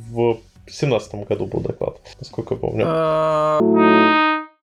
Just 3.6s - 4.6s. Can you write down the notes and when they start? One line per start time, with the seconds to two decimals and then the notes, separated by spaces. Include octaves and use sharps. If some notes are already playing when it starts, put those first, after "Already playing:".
Already playing: A2 F#3 A3
3.76 D#4